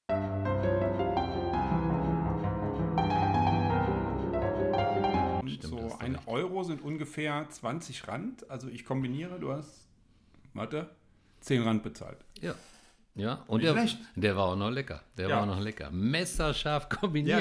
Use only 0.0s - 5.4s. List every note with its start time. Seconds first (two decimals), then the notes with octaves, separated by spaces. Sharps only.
0.09 G2 E5
0.27 G2
0.45 C2 C5
0.63 F3 C#5
0.81 C2 E5
0.99 G3 F5
1.17 F2 G5
1.35 F3
1.53 C2 G#5
1.71 E3
1.90 C#2
2.08 E3
2.26 G#2
2.44 G#2
2.62 C#2
2.79 E3
2.98 G2 G5
3.10 G2 G#5
3.23 G5
3.34 E2 G#5
3.47 G5
3.52 E3
3.70 C2 A#4
3.88 G3
4.06 C#2
4.24 F3
4.33 E5
4.42 G#2 C#5
4.60 G3 C#5
4.73 G5
4.78 G#2 F5
4.96 G3
5.04 G5
5.14 F2 G#5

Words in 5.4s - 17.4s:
Und stimmt, so ein recht. Euro sind ungefähr 20 Rand. Also ich kombiniere, du hast, warte, 10 Rand bezahlt. Ja. Ja, und der, der, war auch noch lecker. Der ja. war auch noch lecker. Messerscharf kombiniert.